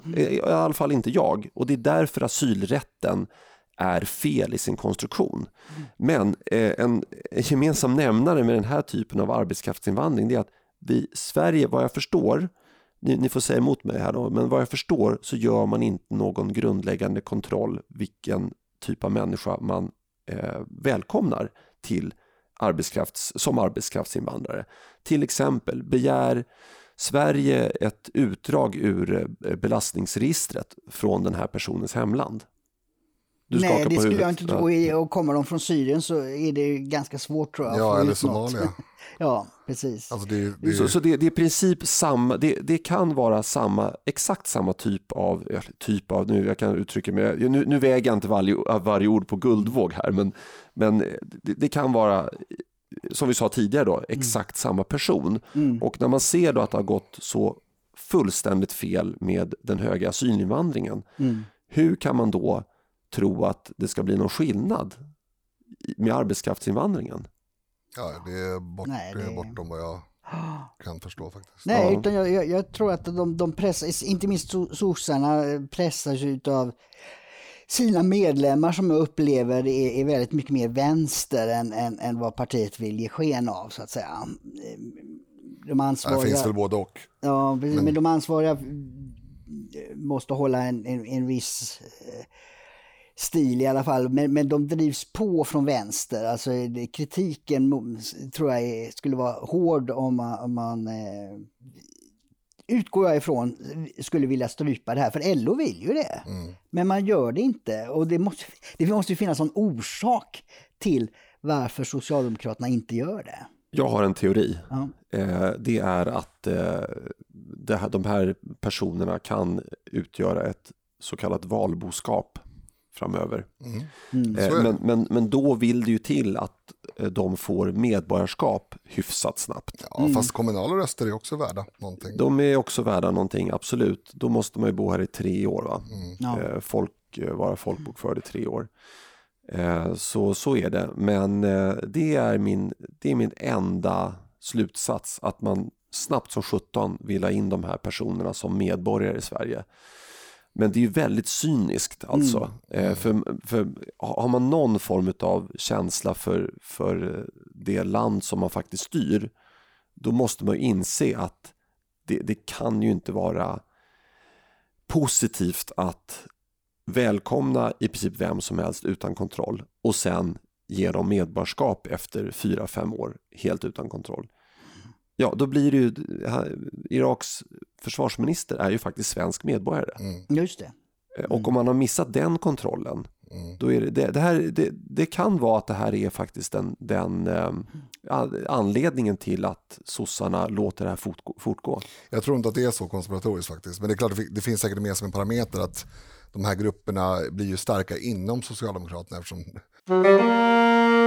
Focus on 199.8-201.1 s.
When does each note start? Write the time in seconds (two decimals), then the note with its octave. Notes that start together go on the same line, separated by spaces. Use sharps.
199.88 F#3
200.04 G3
200.19 A#3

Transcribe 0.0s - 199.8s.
Mm. I, I alla fall inte jag. Och det är därför asylrätten är fel i sin konstruktion. Men eh, en, gemensam nämnare med den här typen av arbetskraftsinvandring är att vi, Sverige, vad jag förstår, ni, ni, får säga emot mig här då, men vad jag förstår så gör man inte någon grundläggande kontroll vilken typ av människa man eh, välkomnar till arbetskrafts, som arbetskraftsinvandrare. Till exempel begär Sverige ett utdrag ur eh, belastningsregistret från den här personens hemland. Du Nej, det skulle jag inte tro. Och kommer de från Syrien så är det ganska svårt tror jag. Ja, eller Somalia. ja, precis. Alltså det, det... Så, så det, det, är i princip samma, det, det, kan vara samma, exakt samma typ av, typ av nu jag kan uttrycka mig, nu, nu väger jag inte varje, varje ord på guldvåg här, men, men det, det kan vara som vi sa tidigare då, exakt mm. samma person. Mm. Och när man ser då att det har gått så fullständigt fel med den höga asylinvandringen, mm. hur kan man då tro att det ska bli någon skillnad med arbetskraftsinvandringen. Ja, det är, bort, Nej, det är det- bortom vad jag kan förstå faktiskt. Nej, utan jag, jag, jag tror att de, de pressas, inte minst so- sossarna pressas av sina medlemmar som jag upplever är, är väldigt mycket mer vänster än, än, än vad partiet vill ge sken av så att säga. De Det ansvariga, finns väl både och. ja, precis, men de ansvariga måste hålla en, en, en viss eh, stil i alla fall, men, men de drivs på från vänster. Alltså kritiken tror jag skulle vara hård om man, om man eh, utgår jag ifrån, skulle vilja strypa det här. För LO vill ju det. Men man gör det inte. Och det måste, det måste ju finnas en orsak till varför Socialdemokraterna inte gör det. Jag har en teori. Ja. Eh, det är att eh, det här, de här personerna kan utgöra ett så kallat valboskap framöver. Mm. Eh, är det. men, men, men då vill det ju till att eh, de får medborgarskap hyfsat snabbt. Ja, Fast kommunala röster är också värda någonting. De är också värda någonting, absolut. Då måste man ju bo här i tre år. Va? Ja. Eh, folk, eh, vara folkbokförd i tre år. Eh, så, så är det. Men eh, det, är min, det är min enda slutsats. Att man snabbt som 17 vill ha in de här personerna som medborgare i Sverige. Men det är ju väldigt cyniskt alltså. Eh, för, för har man någon form av känsla för, för det land som man faktiskt styr, då måste man ju inse att det, det kan ju inte vara positivt att välkomna i princip vem som helst utan kontroll och sen ge dem medborgarskap efter fyra, fem år helt utan kontroll. Ja, då blir det ju, Iraks försvarsminister är ju faktiskt svensk medborgare. Just det. Eh, Och om man har missat den kontrollen, då är det, det, det, här, det, det kan vara att det här är faktiskt den, den eh, an- anledningen till att sossarna låter det här fortgå. fortgå. Jag tror inte att det är så konspiratoriskt faktiskt. Men det är klart, det finns säkert med som en parameter att de här grupperna blir ju starka inom Socialdemokraterna eftersom,